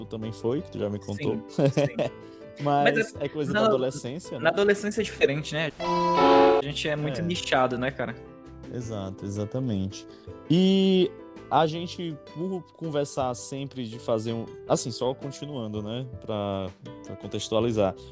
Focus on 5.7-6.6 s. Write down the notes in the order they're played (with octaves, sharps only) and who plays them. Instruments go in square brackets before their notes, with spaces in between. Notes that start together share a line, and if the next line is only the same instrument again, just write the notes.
[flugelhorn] F3 [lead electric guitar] E5 B5
[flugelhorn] C#4 [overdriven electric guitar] F4 F#4 [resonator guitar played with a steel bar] A4